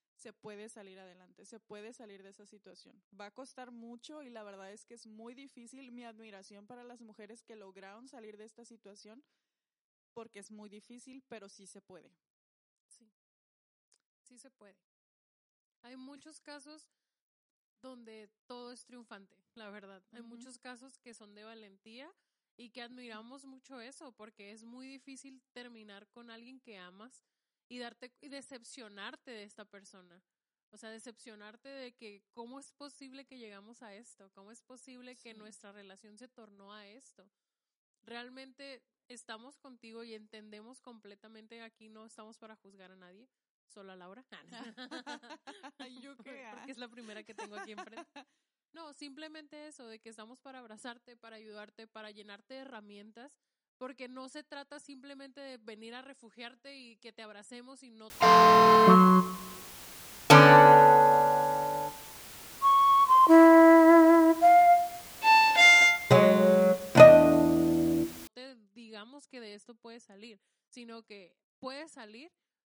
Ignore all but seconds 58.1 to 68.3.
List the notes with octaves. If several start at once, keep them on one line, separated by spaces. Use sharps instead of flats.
A3 A4 F5 C6
F#3
D3 B3 C#4 D4
C#6
C6
E4
F5
A5
F5
F#3 G#3
E2 D4 D#5